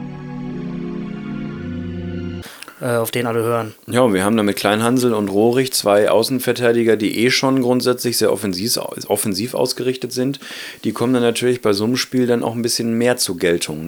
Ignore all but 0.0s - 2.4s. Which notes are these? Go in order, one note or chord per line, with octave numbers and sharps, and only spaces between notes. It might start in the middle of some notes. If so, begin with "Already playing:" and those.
Already playing: D3 F#3 B3 G#5 C#6
D3 F3 G#3 B3 F4
F6
F#2 F3 B3 F4 F#6
F6